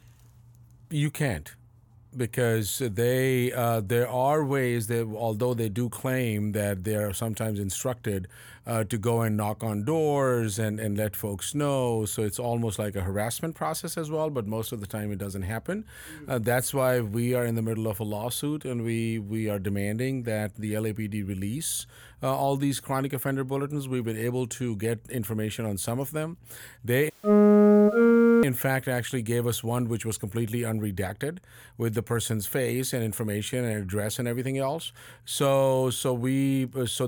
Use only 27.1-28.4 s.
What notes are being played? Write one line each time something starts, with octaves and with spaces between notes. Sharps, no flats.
G#3 G#4
A#3 A#4